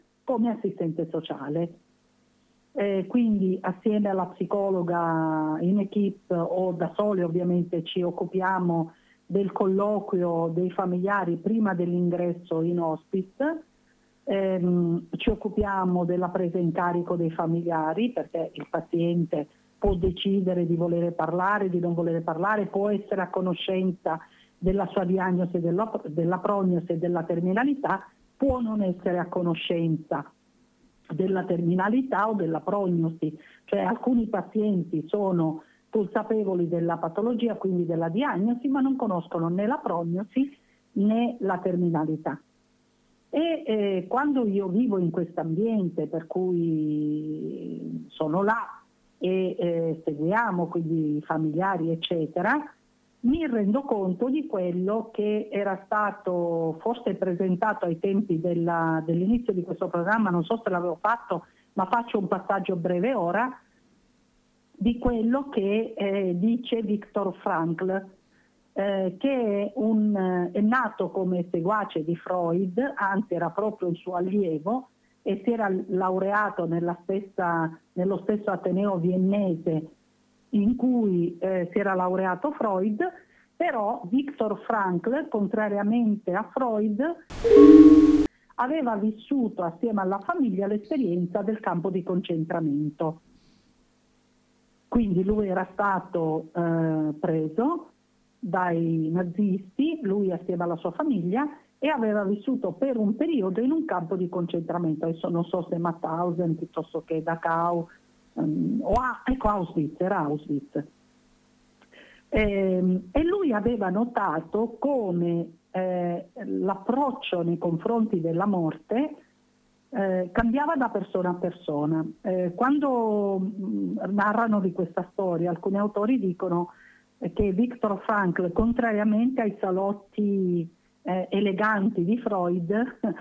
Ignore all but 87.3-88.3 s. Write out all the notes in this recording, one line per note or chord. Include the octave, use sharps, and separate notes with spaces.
A#4
G#4
D4
D#4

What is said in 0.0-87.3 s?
come assistente sociale. Eh, quindi assieme alla psicologa in equip o da soli ovviamente ci occupiamo del colloquio dei familiari prima dell'ingresso in hospice ehm, ci occupiamo della presa in carico dei familiari perché il paziente può decidere di volere parlare, di non volere parlare, può essere a conoscenza della sua diagnosi della, della prognosi e della terminalità, può non essere a conoscenza della terminalità o della prognosi, cioè alcuni pazienti sono consapevoli della patologia, quindi della diagnosi, ma non conoscono né la prognosi né la terminalità. E eh, quando io vivo in questo ambiente, per cui sono là e eh, seguiamo quindi i familiari, eccetera, mi rendo conto di quello che era stato forse presentato ai tempi della, dell'inizio di questo programma, non so se l'avevo fatto, ma faccio un passaggio breve ora, di quello che eh, dice Viktor Frankl eh, che è, un, eh, è, nato come seguace di Freud, anzi era proprio il suo allievo e si era laureato stessa, nello stesso Ateneo viennese in cui eh, si era laureato Freud, però Viktor Frankl, contrariamente a Freud,